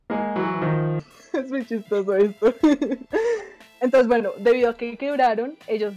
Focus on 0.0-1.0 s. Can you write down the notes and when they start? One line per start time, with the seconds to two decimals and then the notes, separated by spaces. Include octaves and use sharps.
0.10 G#3 A#3
0.36 E3 F#3
0.54 E3
0.62 D#3 F3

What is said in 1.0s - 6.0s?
es muy chistoso esto. Entonces, bueno, debido a que quebraron, ellos